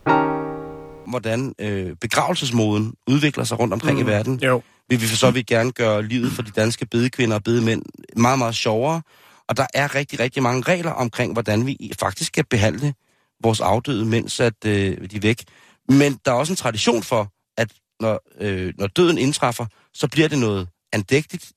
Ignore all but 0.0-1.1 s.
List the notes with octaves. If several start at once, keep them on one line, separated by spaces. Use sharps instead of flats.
D#3 C#4 G4 A5 A#5 F6